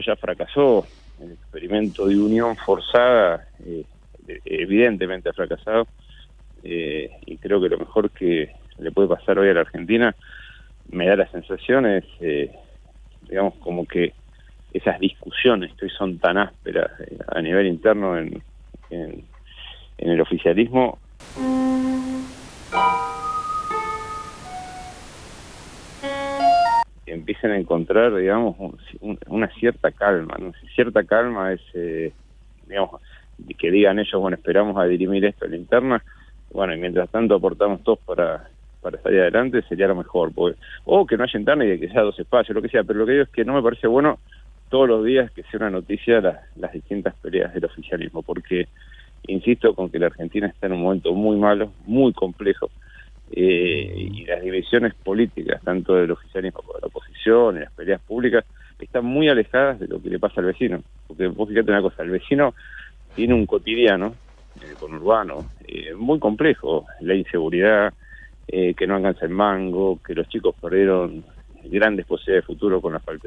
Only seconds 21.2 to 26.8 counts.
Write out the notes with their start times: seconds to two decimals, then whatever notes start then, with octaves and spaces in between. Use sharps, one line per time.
21.36 C4
22.72 A#4 G5 B5 D#6
23.71 A4
24.45 F#5
26.03 C#4
26.40 F5
26.65 A#5